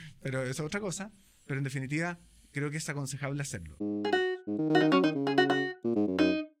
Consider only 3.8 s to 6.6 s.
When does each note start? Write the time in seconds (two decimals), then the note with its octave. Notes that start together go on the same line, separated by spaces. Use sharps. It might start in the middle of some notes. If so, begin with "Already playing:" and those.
Already playing: G#2
4.05 G#4
4.13 F#4
4.47 G#2
4.58 D#3
4.70 D#3
4.75 F#4
4.81 D#3 D#4
4.92 F#3 C#4
5.03 D#3 D#4
5.15 C#3
5.27 G#4
5.38 F#4
5.50 F#4
5.84 A#2
5.95 G#2
6.07 F#2
6.18 F#2 D#4